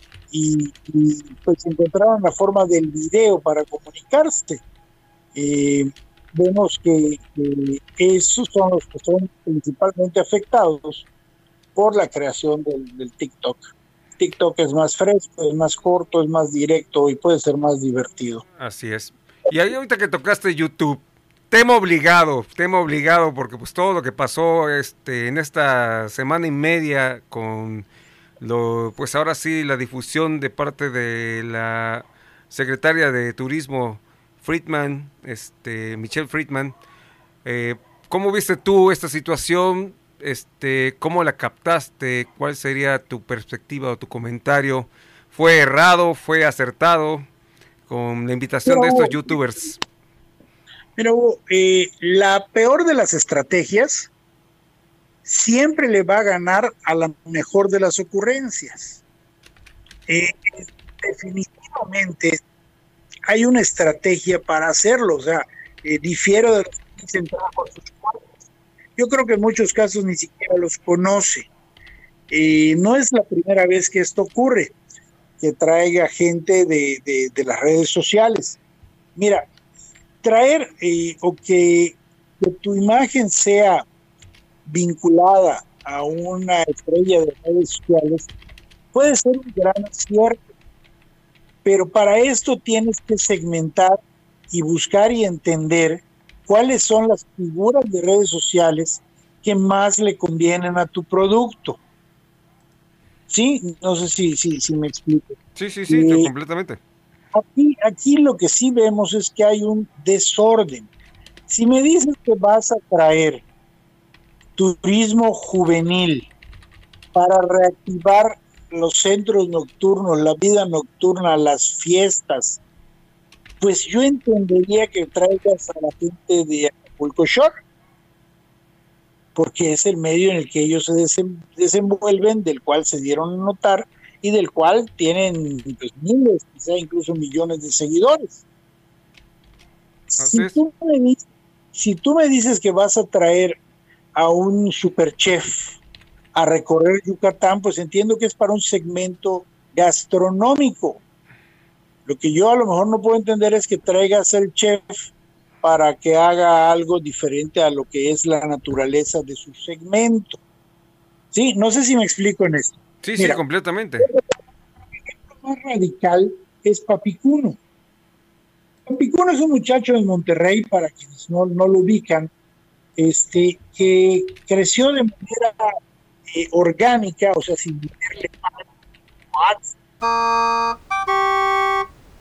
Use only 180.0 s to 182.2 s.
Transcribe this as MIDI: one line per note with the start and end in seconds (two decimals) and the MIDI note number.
180.02 180.71 58
180.02 180.71 87
180.91 181.03 79
180.91 181.03 86
181.08 181.81 67
181.08 181.81 85